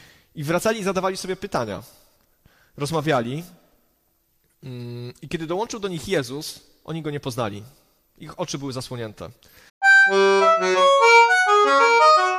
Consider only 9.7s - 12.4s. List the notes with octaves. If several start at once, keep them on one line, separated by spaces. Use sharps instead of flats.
G5
G3
E5
F#3
C#5
A#4
F#5
G#4
C#4
A#4
D#5
F#4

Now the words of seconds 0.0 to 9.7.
I wracali i zadawali sobie pytania. Rozmawiali. Mm, I kiedy dołączył do nich Jezus, oni go nie poznali. Ich oczy były zasłonięte.